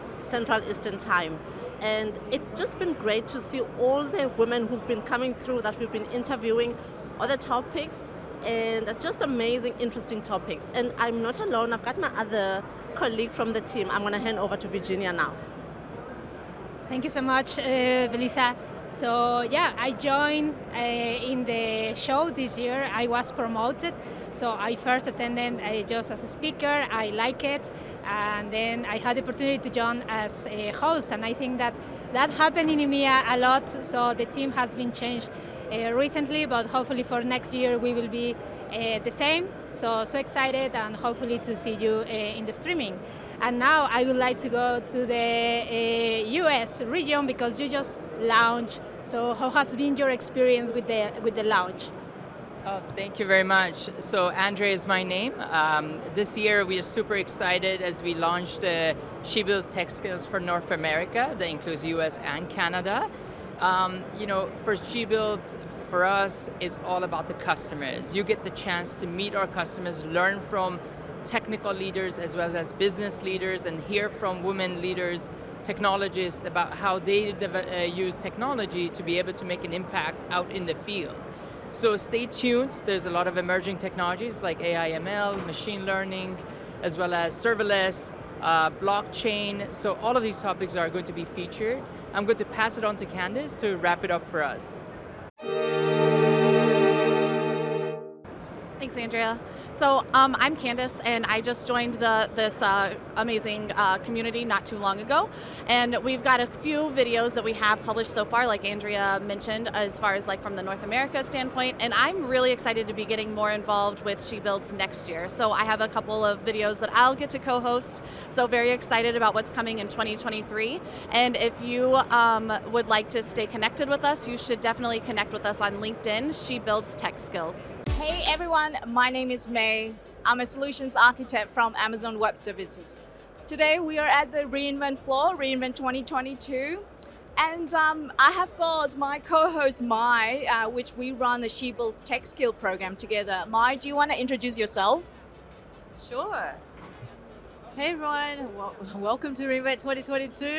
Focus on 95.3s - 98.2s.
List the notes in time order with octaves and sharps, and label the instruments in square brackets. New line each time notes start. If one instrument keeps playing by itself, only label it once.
[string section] D#3 A#3 G4 A4 D#5